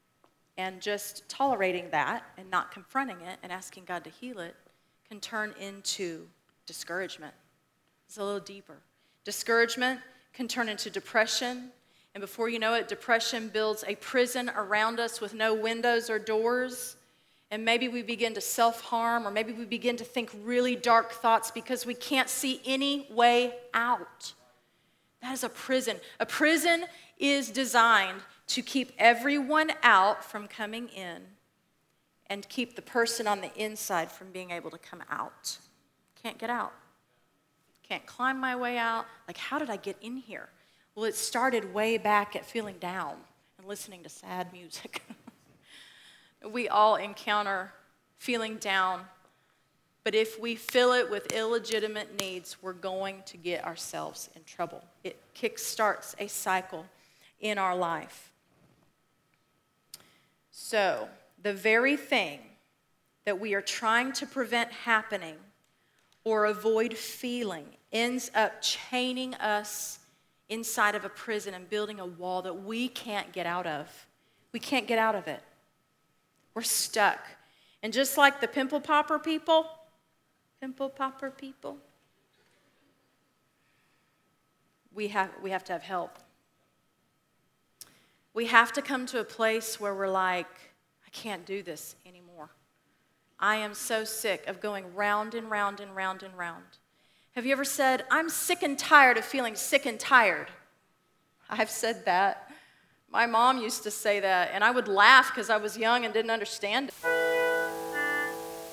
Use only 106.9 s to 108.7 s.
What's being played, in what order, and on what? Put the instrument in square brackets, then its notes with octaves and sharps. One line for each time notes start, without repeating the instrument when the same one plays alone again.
[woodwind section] A2 E3 B4
D4